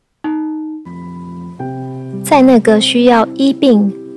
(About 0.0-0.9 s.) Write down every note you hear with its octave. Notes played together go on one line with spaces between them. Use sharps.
D#4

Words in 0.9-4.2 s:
在那个需要医病，